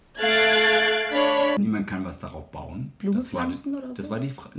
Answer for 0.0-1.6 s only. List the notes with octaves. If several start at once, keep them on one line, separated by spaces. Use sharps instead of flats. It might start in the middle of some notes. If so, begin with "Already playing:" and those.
A3 F5 F#6 G#6 A6 D7
D4 C#5 B5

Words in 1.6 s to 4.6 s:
Niemand kann was darauf bauen. Blumen das war, pflanzen oder so? Das war die Frage.